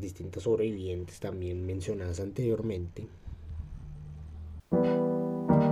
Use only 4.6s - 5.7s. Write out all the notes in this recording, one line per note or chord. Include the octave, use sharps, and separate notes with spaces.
E3 G3 B3
D#3 G3 A#3 D#4